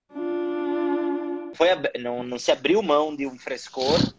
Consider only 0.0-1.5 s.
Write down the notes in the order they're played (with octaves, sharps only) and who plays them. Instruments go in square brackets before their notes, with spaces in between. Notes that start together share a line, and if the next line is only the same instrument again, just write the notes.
[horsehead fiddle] D4 F4